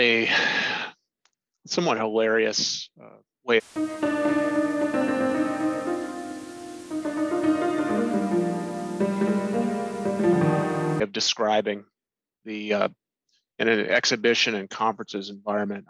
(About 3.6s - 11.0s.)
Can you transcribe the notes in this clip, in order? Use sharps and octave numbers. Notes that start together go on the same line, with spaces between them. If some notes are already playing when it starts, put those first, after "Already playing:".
D#4
D4
D4
D#4
D#4
D4
C4
D4
C4
C4
D#4
D#4
F4
D#4
D4
D#4
F4
D#4
F4
D4
G#3
A#3
G3
F3
G3
G3
G#3
A#3
G3
G3
F3
D3
D#3